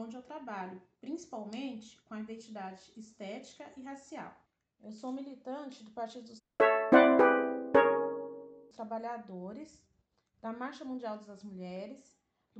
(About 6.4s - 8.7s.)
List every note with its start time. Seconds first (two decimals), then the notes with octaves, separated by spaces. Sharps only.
6.60 A4 C#5 E5
6.92 C4 E4 C5 D5 F#5
7.19 G4 G#4 B4
7.74 C#4 G#4 A#4 C#5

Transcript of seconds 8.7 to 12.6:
Trabalhadores, da Marcha Mundial das Mulheres, do